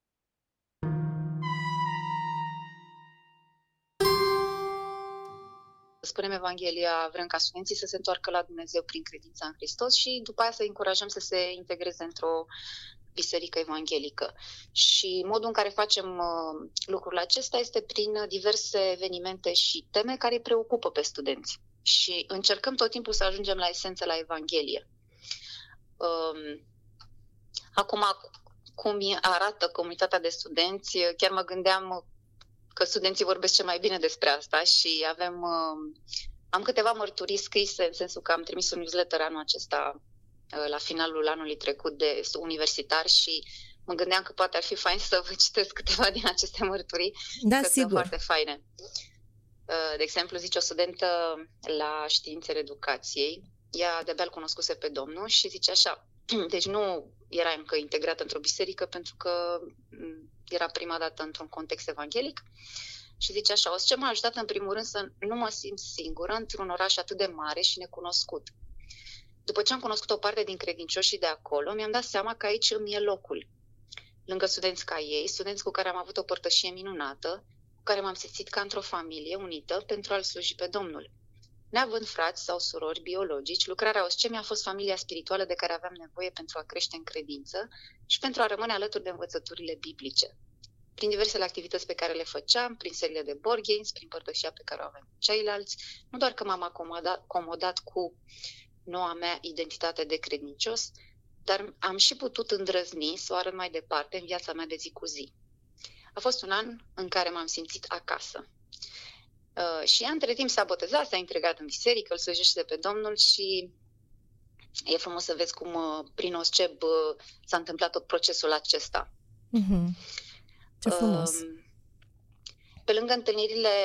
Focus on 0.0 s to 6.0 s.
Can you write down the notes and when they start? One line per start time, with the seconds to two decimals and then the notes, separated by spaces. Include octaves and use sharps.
0.83 D#3 F3
1.43 B5
1.85 A#5
4.01 G4 C6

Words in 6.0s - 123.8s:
spunem Evanghelia, vrem ca studenții să se întoarcă la Dumnezeu prin credința în Hristos și după aia să încurajăm să se integreze într-o biserică evanghelică. Și modul în care facem uh, lucrul acesta este prin diverse evenimente și teme care îi preocupă pe studenți. Și încercăm tot timpul să ajungem la esență, la Evanghelie. Um, acum, cum arată comunitatea de studenți, chiar mă gândeam că studenții vorbesc ce mai bine despre asta și avem, uh, am câteva mărturii scrise în sensul că am trimis un newsletter anul acesta uh, la finalul anului trecut de universitar și mă gândeam că poate ar fi fain să vă citesc câteva din aceste mărturii, da, că sigur. sunt foarte faine. Uh, de exemplu, zice o studentă la științele educației, ea de-abia cunoscuse pe domnul și zice așa, deci nu era încă integrată într-o biserică pentru că era prima dată într-un context evanghelic și zice așa, o să ce m-a ajutat în primul rând să nu mă simt singură într-un oraș atât de mare și necunoscut. După ce am cunoscut o parte din credincioșii de acolo, mi-am dat seama că aici îmi e locul. Lângă studenți ca ei, studenți cu care am avut o părtășie minunată, cu care m-am simțit ca într-o familie unită pentru a-L sluji pe Domnul. Neavând frați sau surori biologici, lucrarea OSCE mi-a fost familia spirituală de care aveam nevoie pentru a crește în credință și pentru a rămâne alături de învățăturile biblice. Prin diversele activități pe care le făceam, prin seriile de board games, prin părtășia pe care o avem cu ceilalți, nu doar că m-am acomodat, acomodat cu noua mea identitate de credincios, dar am și putut îndrăzni să o arăt mai departe în viața mea de zi cu zi. A fost un an în care m-am simțit acasă. Uh, și ea între timp s-a botezat, s-a integrat în biserică, îl slujește pe Domnul și e frumos să vezi cum uh, prin OSCEB uh, s-a întâmplat tot procesul acesta. Mm-hmm. Ce frumos! Uh, pe lângă întâlnirile